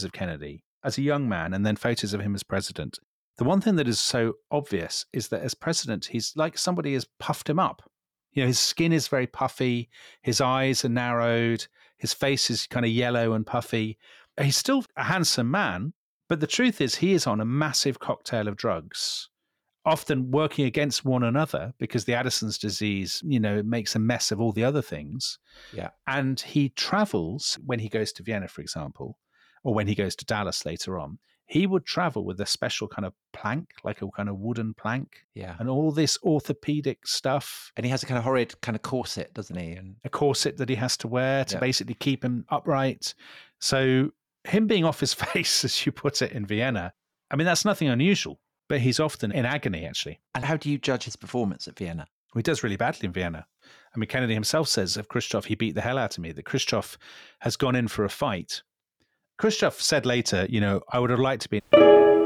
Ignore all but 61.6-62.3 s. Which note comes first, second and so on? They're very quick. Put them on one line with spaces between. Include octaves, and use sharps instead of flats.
D5 E4 G#4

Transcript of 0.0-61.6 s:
of Kennedy as a young man and then photos of him as president, the one thing that is so obvious is that as president, he's like somebody has puffed him up. You know, his skin is very puffy, his eyes are narrowed, his face is kind of yellow and puffy. He's still a handsome man, but the truth is, he is on a massive cocktail of drugs, often working against one another because the Addison's disease, you know, makes a mess of all the other things. Yeah. And he travels when he goes to Vienna, for example, or when he goes to Dallas later on. He would travel with a special kind of plank, like a kind of wooden plank, Yeah. and all this orthopedic stuff, And he has a kind of horrid kind of corset, doesn't he? And a corset that he has to wear to Yeah. basically keep him upright. So, him being off his face, as you put it in Vienna, I mean, that's nothing unusual, but he's often in agony, actually. and how do you judge his performance at Vienna? He does really badly in Vienna. I mean, Kennedy himself says of Khrushchev, he beat the hell out of me, that Khrushchev has gone in for a fight. Khrushchev said later, you know, I would have liked to be